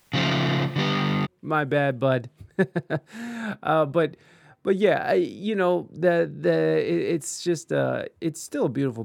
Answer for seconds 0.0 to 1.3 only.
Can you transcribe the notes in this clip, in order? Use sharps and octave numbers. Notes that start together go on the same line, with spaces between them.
C#3 F3 A3
D3 G3 B3